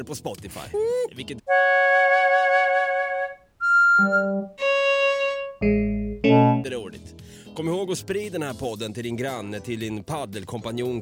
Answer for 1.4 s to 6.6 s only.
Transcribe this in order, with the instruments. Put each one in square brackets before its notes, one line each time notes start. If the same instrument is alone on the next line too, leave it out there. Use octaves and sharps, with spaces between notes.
[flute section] C#5 F#5
[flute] F6
[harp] G3
[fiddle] C#5
[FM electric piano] A1 G#3
[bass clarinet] B2 [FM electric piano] A3 C#4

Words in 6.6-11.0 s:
är roligt. Kom ihåg att sprida den här podden till din granne, till din paddelkompanjon